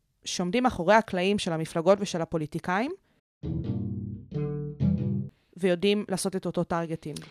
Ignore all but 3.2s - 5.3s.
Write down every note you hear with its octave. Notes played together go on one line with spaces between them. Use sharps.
D1 B1 E2 C#3
C2 G2 A#2
B1 D3
F2 C3 E3 G3
G2 A#2 C#3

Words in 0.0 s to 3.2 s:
שעומדים מאחורי הקלעים של המפלגות ושל הפוליטיקאים,